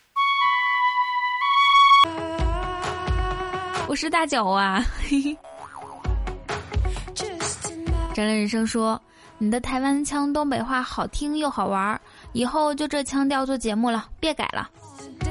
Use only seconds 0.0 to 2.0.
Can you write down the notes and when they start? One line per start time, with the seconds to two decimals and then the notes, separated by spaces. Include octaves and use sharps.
0.16 C#6
0.40 B5
1.41 C#6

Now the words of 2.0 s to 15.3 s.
我是大脚啊！嘿嘿。真人人生说：“你的台湾腔东北话好听又好玩，以后就这腔调做节目了，别改了。”